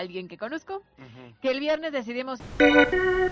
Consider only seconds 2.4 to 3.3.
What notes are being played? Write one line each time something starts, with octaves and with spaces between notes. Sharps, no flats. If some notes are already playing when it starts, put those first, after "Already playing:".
D4 B4 F#5
F#4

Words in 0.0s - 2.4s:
alguien que conozco, que el viernes decidimos